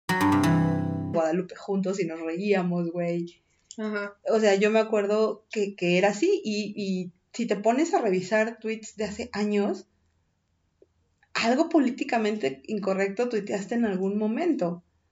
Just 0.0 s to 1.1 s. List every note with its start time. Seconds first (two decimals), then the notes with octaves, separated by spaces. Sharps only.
0.09 F#3
0.21 G2
0.32 C3
0.43 E3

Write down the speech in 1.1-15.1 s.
Guadalupe juntos y nos reíamos, güey. Ajá. O sea, yo me acuerdo que, era así y, y, si te pones a revisar tweets de hace años, algo políticamente incorrecto tuiteaste en algún momento.